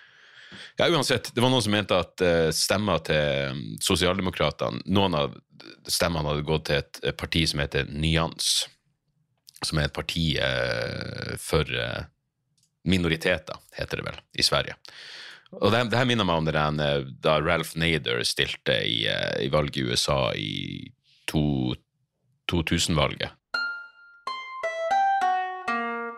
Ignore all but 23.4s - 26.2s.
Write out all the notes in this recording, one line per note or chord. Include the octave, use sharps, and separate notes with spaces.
F6
C6
E5
G5
F#4
A#3